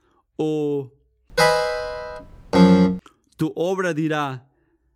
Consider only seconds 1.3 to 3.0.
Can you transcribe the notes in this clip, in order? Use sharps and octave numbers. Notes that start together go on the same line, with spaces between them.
B4 C5 D#5 E5 G#5 B5
F#2 F3